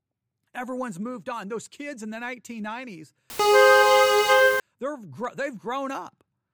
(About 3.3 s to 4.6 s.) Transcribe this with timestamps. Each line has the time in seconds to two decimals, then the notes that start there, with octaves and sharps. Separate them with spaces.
3.39 G#4
3.53 C5
3.83 C5
4.28 C5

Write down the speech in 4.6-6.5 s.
they're, they've grown up.